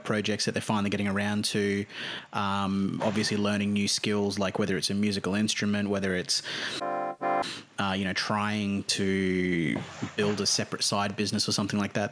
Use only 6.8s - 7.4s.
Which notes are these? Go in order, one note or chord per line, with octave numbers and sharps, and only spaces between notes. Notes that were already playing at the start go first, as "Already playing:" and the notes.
Already playing: D3 G3 C4 F4
D3 G3 C4 F4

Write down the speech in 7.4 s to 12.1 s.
uh, you know trying to build a separate side business or something like that.